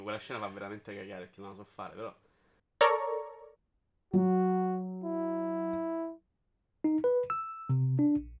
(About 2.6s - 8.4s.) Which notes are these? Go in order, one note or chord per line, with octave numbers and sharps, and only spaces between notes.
A4 A#4 C#5 D5 A#5 C#6
F#3 F#4
E4
D#4
B4
E6
C3
D4
A#1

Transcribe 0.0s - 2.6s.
Quella scena fa veramente cagare perché non la so fare. Però,